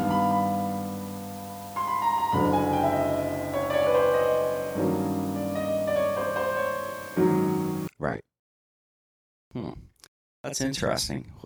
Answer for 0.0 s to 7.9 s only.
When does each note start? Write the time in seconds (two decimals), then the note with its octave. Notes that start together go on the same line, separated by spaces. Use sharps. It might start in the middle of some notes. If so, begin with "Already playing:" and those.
Already playing: G2 D#3 G3 B3 F5
0.10 B5
0.31 B5
1.76 C6
1.87 B5
2.02 A#5
2.18 A#5
2.32 F#1 F#2 D3 B5
2.53 G#5
2.73 G5
2.83 E5
2.93 D#5
3.53 C#5
3.70 D5
3.73 C#5
3.86 B4
3.94 C5
4.14 D#5
4.75 G2 D#3 F#3 A#3 C#4
5.36 D5
5.55 D#5
5.87 D5
5.96 C#5
6.17 C5
6.36 C5
6.57 C#5
7.16 G#1 F#2 D#3 F#3